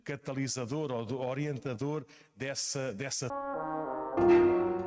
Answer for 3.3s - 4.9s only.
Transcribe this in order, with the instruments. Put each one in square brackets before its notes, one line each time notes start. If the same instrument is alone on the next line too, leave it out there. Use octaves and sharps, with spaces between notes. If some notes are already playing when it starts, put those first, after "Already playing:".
Already playing: [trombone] C#4
D#3
C3
[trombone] D#3 [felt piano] F4
[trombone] F#3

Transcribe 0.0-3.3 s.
catalisador ou de orientador dessa, dessa